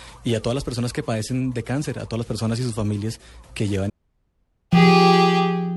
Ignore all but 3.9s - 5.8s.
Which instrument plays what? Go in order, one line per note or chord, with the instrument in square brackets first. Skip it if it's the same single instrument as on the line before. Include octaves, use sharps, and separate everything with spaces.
[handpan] F3 [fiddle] G4 G#4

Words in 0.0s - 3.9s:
y a todas las personas que padecen de cáncer, a todas las personas y sus familias que llevan